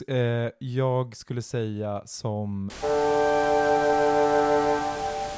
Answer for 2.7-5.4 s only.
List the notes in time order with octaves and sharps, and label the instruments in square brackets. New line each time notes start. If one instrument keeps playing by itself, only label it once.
[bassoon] D3 [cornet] G5